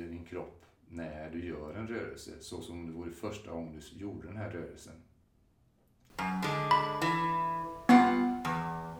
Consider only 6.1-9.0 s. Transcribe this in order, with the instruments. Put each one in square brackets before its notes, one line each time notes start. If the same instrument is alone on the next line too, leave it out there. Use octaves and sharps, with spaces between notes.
[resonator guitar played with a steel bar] F#2
D3 G#3
[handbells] B5
[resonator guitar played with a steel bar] E3
[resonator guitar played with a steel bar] G2 F4 F#5 [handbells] B3
[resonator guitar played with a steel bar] E2